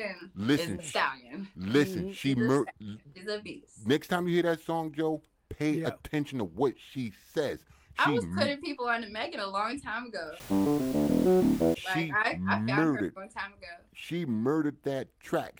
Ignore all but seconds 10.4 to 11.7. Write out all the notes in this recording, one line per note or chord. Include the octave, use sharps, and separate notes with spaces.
G2
D3
C3
D2
E1
F#3
D1
E2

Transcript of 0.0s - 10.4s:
Megan Listen. is stallion. listen. She She's a mur- stallion. A beast. Next time you hear that song, Joe, pay Yeah. attention to what she says. She I was putting people on to Megan a long time ago.